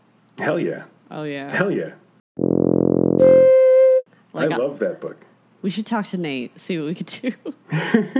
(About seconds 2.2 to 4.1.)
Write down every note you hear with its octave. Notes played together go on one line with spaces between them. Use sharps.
F1
C5